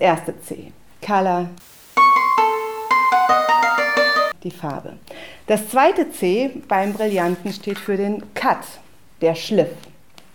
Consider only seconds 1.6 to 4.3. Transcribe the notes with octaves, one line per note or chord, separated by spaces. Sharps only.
C#6
C6
A4
C6
F#5
D#5
A#5
F5
D5
D5
D#5